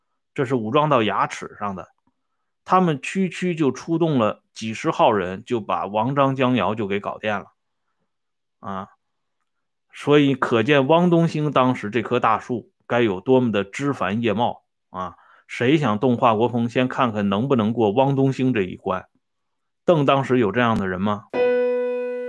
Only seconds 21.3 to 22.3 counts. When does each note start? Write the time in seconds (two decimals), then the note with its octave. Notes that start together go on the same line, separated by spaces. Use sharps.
21.34 B3 B4